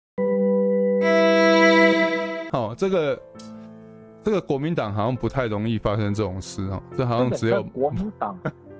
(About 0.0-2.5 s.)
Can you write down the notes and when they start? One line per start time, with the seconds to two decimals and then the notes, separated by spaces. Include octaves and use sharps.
0.18 G3 B4
1.02 E4